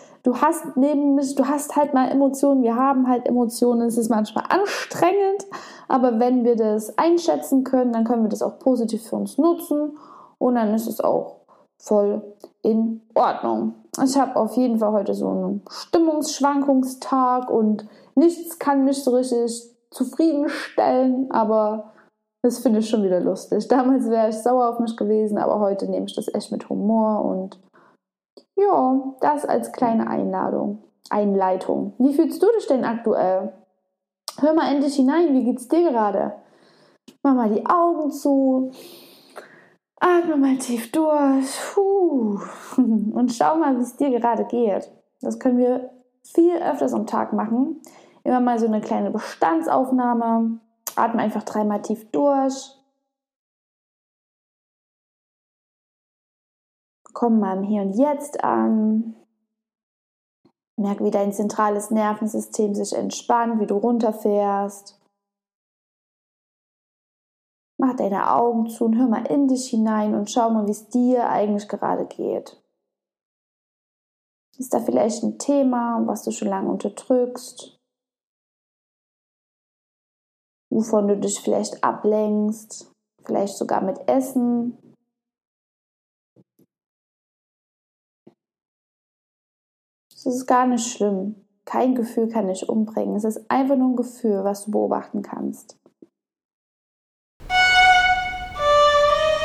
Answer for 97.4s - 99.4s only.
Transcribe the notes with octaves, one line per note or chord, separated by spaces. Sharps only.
F#5
D5
D#5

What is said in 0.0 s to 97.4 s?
Du hast neben du hast halt mal Emotionen. Wir haben halt Emotionen. Es ist manchmal anstrengend, aber wenn wir das einschätzen können, dann können wir das auch positiv für uns nutzen und dann ist es auch voll in Ordnung. Ich habe auf jeden Fall heute so einen Stimmungsschwankungstag und nichts kann mich so richtig zufriedenstellen, aber das finde ich schon wieder lustig. Damals wäre ich sauer auf mich gewesen, aber heute nehme ich das echt mit Humor und ja, das als kleine Einladung, Einleitung. Wie fühlst du dich denn aktuell? Hör mal endlich hinein, wie geht's dir gerade? Mach mal die Augen zu, Atme mal tief durch. Puh. Und schau mal, wie es dir gerade geht. Das können wir viel öfters am Tag machen. Immer mal so eine kleine Bestandsaufnahme. Atme einfach dreimal tief durch. Komm mal im Hier und Jetzt an. Merk, wie dein zentrales Nervensystem sich entspannt, wie du runterfährst. Mach deine Augen zu und hör mal in dich hinein und schau mal, wie es dir eigentlich gerade geht. Ist da vielleicht ein Thema, was du schon lange unterdrückst? Wovon du dich vielleicht ablenkst? Vielleicht sogar mit Essen? Es ist gar nicht schlimm. Kein Gefühl kann dich umbringen. Es ist einfach nur ein Gefühl, was du beobachten kannst.